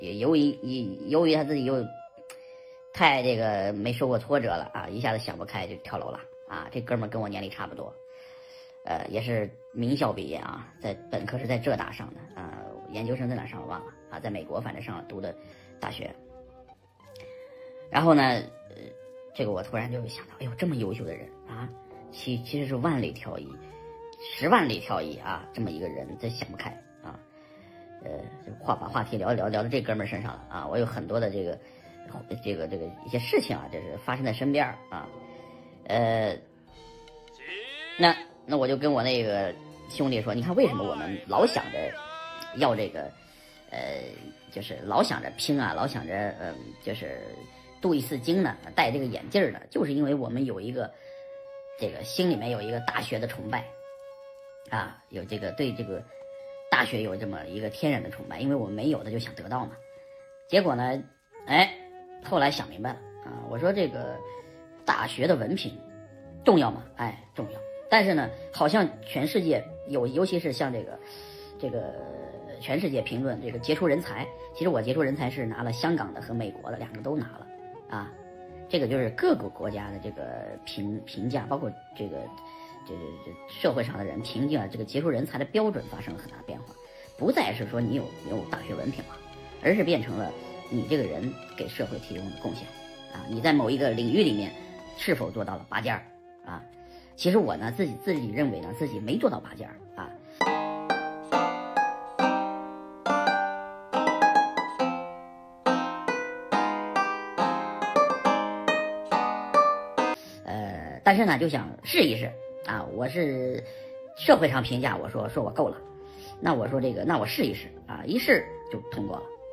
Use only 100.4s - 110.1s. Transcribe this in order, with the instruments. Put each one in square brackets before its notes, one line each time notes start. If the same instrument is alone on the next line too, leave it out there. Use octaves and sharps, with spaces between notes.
[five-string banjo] B5
D#3 G#3
G5
F3 B3 D4 F5
G#5
G3 C4 D#4 G5
G3 D4 F5
G5
G#3 C4 D#4
B5
G#5
G#5
B5
F3 C4
F3 C4 D#4
B4
G#3 B3 D#4 F4
G4
F3 G#3 C4 D#4
G#4
D5
C5
G#3 C4 D#4 D5
D#5
G#3 B3 D4 D#5
D5
B3 D#4 C5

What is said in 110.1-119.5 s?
呃，但是呢就想试一试啊，我是社会上评价我说说我够了。那我说这个，那我试一试啊，一试就通过了，